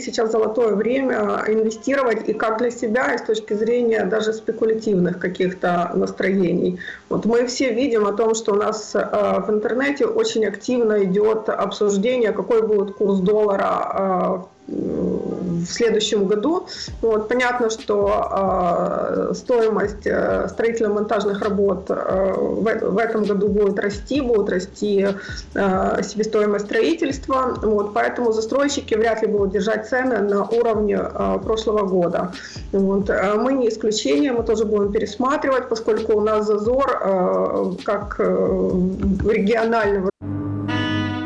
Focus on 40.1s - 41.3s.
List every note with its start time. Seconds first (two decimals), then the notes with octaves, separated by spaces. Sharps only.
40.21 G1 G#2 D4
40.68 B3 D#4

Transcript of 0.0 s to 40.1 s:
сейчас золотое время инвестировать и как для себя, и с точки зрения даже спекулятивных каких-то настроений. Вот мы все видим о том, что у нас а, в интернете очень активно идет обсуждение, какой будет курс доллара а, в следующем году. Вот, понятно, что э, стоимость строительно-монтажных работ э, в, в этом году будет расти, будет расти э, себестоимость строительства, вот, поэтому застройщики вряд ли будут держать цены на уровне э, прошлого года. Вот, э, мы не исключение, мы тоже будем пересматривать, поскольку у нас зазор э, как э, регионального